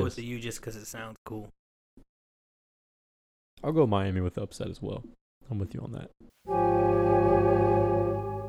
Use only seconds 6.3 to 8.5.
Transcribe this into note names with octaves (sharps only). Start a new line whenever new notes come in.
G#1 F3 G4 C#5 G#5